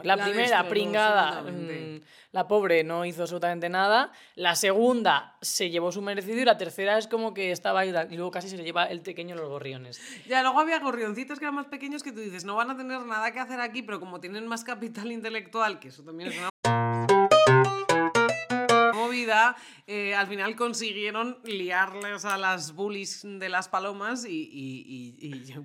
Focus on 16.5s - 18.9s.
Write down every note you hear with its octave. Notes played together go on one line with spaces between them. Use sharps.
A#2
G3
D#5
C3
G4
E3
A#3
E5
B3
A#3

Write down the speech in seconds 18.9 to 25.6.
movida, eh, al final consiguieron liarles a las bullies de las palomas y, y- y- y,